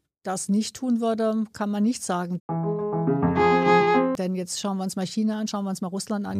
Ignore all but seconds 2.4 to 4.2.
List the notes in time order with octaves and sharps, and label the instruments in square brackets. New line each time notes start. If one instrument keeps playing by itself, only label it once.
[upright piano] E3
G#3
G#3
E3
C#3
F2
[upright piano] F3 [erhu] G#4
[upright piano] C4
[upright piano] F3 [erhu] G#4
[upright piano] F3
C4